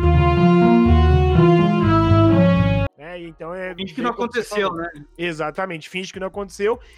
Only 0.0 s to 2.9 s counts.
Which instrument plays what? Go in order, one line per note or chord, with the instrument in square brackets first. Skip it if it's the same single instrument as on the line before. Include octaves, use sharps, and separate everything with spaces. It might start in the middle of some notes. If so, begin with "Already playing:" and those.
Already playing: [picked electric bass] D#2 [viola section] F4
[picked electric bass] C#3
F3
A#3
[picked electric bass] D#2 [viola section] F#4
[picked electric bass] C#3
[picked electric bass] E3 [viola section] F4
[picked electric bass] G#3
[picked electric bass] G#1 [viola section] E4
[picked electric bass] G#2
[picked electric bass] F3 [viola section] C#4
[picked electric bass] G#1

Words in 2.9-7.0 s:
Né? Então é. Finge que não aconteceu, né? Exatamente, finge que não aconteceu.